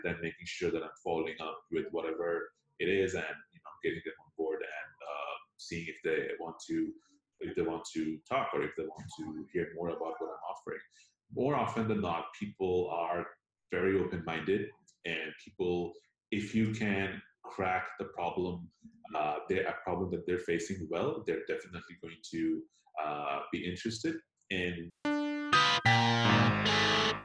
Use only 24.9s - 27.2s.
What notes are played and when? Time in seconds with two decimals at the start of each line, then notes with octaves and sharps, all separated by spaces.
25.05 D4
25.53 F4 B4 D#6 G6
25.86 A#2 G5 B6
26.25 G#1 G#2
26.66 A3 G#4